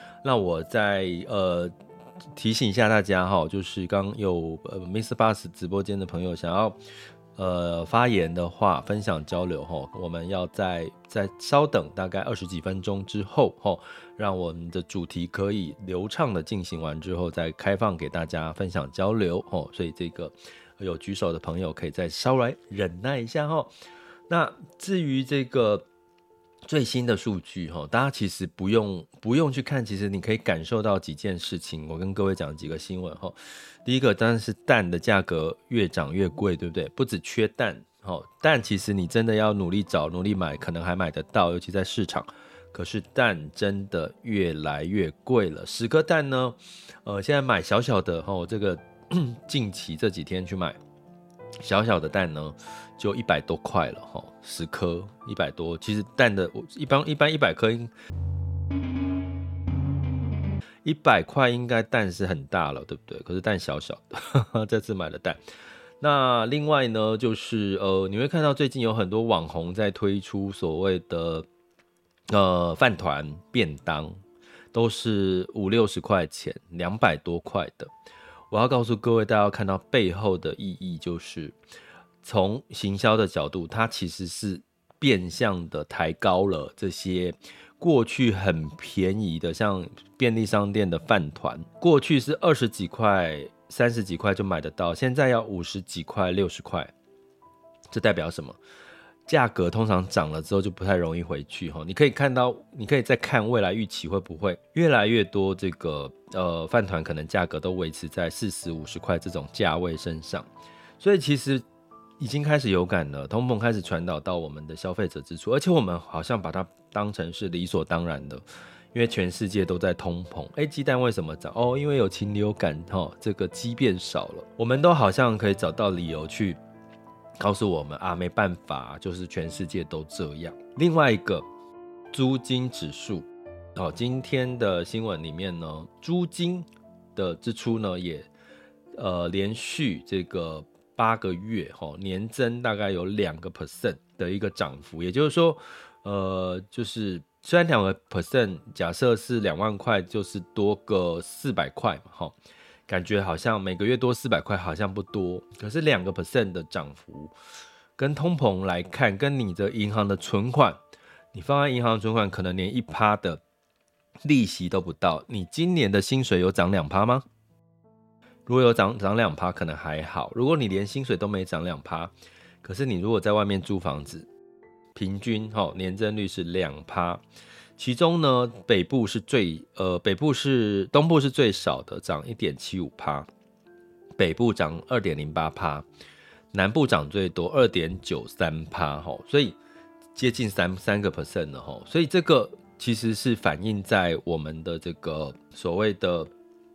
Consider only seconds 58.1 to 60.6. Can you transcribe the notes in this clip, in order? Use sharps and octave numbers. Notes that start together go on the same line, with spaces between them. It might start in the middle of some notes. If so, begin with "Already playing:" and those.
Already playing: F2 C#3
C#4
C4
C#4
F2 C#3 C4
C#4
C4
A#3
G#3
G3